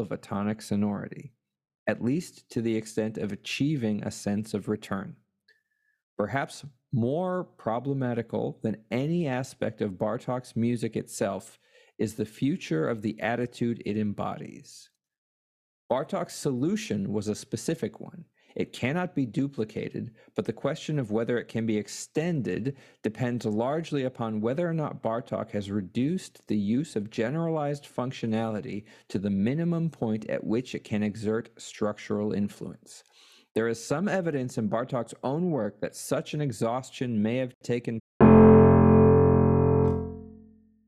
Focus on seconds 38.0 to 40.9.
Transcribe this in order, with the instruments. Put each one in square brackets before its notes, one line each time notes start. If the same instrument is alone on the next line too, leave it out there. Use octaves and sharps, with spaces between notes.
[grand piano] F1 A3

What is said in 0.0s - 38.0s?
of a tonic sonority, at least to the extent of achieving a sense of return. Perhaps more problematical than any aspect of Bartok's music itself is the future of the attitude it embodies. Bartok's solution was a specific one. It cannot be duplicated, but the question of whether it can be extended depends largely upon whether or not Bartok has reduced the use of generalized functionality to the minimum point at which it can exert structural influence. There is some evidence in Bartok's own work that such an exhaustion may have taken